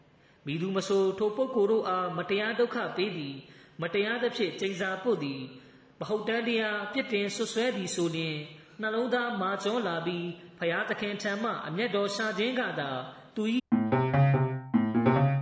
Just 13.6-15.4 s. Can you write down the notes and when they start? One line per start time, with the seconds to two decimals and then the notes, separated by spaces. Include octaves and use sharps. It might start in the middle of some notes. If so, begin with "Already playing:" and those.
13.72 A2
13.92 C3
14.13 C#3
14.34 C3
14.74 A2
14.94 A#2
15.06 C3
15.16 C#3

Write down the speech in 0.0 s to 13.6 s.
မိသူမဆိုထိုပုဂ္ဂိုလ်တို့အားမတရားဒုက္ခပေးသည်မတရားသဖြင့်ကျိန်စာပုတ်သည်မဟုတ်တမ်းတရားပြစ်တင်ဆွဆွဲသည်ဆိုလျင်နှလုံးသားမာကျောလာပြီးဖရာသခင်ထံမှအမျက်တော်ရှာခြင်းကသာသူ၏